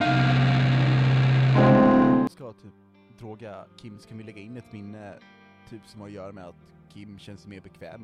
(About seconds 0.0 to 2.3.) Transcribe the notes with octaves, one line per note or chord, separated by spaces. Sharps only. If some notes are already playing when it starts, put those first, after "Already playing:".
C2 D#4 F5
D1 G#3 C4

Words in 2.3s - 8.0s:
ska typ droga Kim, så kan vi lägga in ett minne typ som har att göra med att Kim känner sig mer bekväm